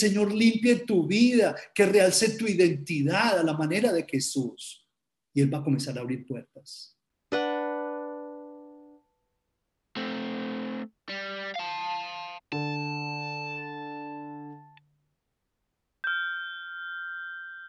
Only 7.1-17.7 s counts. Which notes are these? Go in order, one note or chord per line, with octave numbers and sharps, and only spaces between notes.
D4 B4 F#5
A3 C4
G3
F5 A5
D3 A5
F6 G6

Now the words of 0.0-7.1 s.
Señor limpie tu vida, que realce tu identidad a la manera de Jesús. Y Él va a comenzar a abrir puertas.